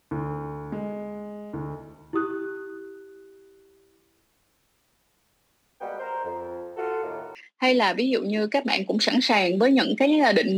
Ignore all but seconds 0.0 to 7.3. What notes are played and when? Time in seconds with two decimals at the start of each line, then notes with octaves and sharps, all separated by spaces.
0.11 D2
0.72 G#3
1.53 D2
2.13 E4 G4 D#6 F#6
5.81 G3 G#3 A#3 B3 F#4 G5
5.99 A#4 C5
6.24 F2
6.77 F4 F#4 A4
7.03 D#2 A2 A#3